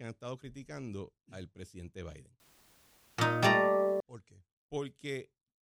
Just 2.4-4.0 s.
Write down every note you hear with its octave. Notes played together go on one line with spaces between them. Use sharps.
A#2 D#4
G3 A3 D5 A#5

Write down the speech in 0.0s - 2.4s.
han estado criticando al presidente Biden.